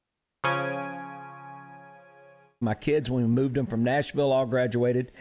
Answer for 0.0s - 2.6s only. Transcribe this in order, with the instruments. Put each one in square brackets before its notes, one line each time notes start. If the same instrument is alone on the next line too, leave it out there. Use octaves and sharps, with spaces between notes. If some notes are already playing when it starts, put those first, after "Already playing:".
[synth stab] C#3 F3 C#4 G#5 D7 D#7